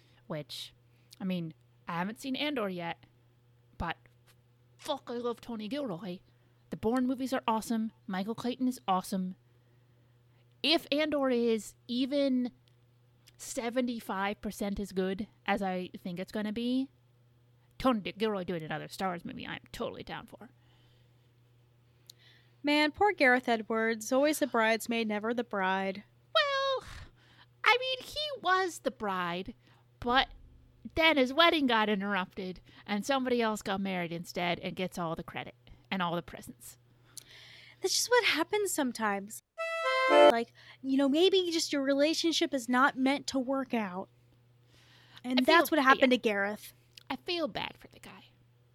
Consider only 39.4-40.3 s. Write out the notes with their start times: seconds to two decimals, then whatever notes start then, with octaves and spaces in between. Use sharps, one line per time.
39.59 E5
39.85 C5
40.10 D4 F4 A4 E5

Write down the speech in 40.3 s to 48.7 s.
Like, you know, maybe just your relationship is not meant to work out. And feel- that's what happened to Gareth. I feel bad for the guy.